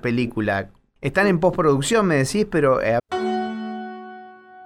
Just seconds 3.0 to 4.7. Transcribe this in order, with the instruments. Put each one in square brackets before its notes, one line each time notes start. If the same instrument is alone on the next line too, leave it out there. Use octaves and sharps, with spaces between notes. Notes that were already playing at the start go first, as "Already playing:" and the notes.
[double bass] A3 [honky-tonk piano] F#4